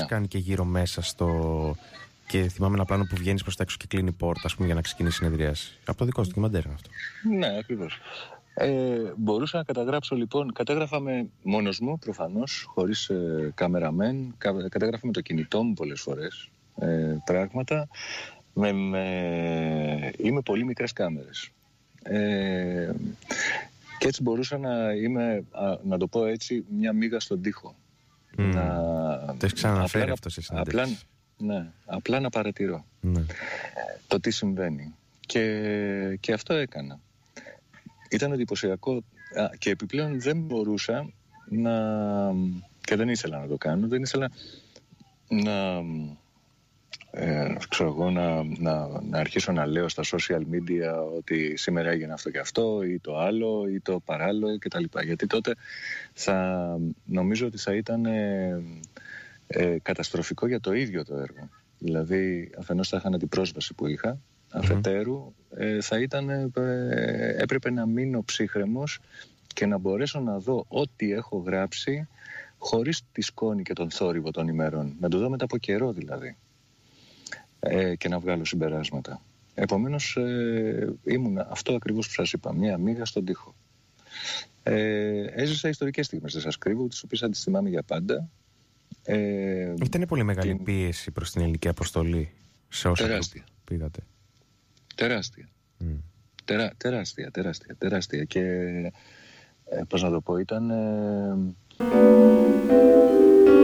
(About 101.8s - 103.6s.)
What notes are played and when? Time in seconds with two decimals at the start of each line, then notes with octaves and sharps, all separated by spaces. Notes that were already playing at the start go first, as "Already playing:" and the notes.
Already playing: A#3 B3
101.91 A3 B3 C#4 F#4 B4 D5
102.31 G#3 C#4 F4
102.69 C4 C#4 E4 G#4 B4 E5
103.08 D#4 G4 A#4
103.46 C#4 D4 G4 B4